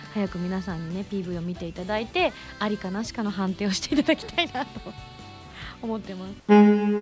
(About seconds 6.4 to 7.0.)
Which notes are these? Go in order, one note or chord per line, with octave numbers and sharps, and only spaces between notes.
G#3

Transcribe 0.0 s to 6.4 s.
早く皆さんにね PV を見ていただいてありかなしかの判定をしていただきたいなと 思ってます。